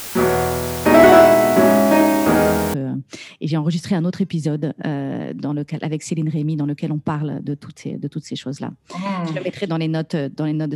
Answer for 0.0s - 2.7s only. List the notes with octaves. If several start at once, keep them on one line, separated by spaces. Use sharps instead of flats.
E2 B2 F#3
B2 G#3 D#4 D#5
E4 E5
F#4 F#5
E4 E5
G#2 F#3 C#4 E4
D#4 D#5
E2 D#3 G#3 D#4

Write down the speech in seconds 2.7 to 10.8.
euh, et j'ai enregistré un autre épisode dans lequel, avec Céline Rémy, dans lequel on parle de toutes ces, de toutes ces choses-là. Mmh. Je le mettrai dans les notes, dans les notes de